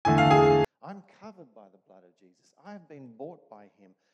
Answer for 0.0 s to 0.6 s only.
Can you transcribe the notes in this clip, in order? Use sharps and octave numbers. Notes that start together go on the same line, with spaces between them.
E2 D3 A3 G#5
F5
G#4 G#5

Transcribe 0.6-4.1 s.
I'm covered by the blood of Jesus. I've been bought by him.